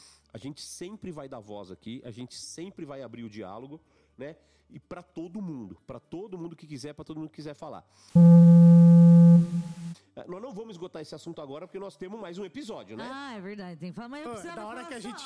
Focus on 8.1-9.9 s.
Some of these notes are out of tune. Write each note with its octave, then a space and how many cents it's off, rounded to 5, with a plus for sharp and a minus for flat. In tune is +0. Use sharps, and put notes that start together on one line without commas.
F3 -45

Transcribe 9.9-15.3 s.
Eh, Nós não vamos esgotar esse assunto agora porque nós temos mais um episódio, né? Ah, é verdade, tem que falar, mas eu Pô, preciso da hora que a gente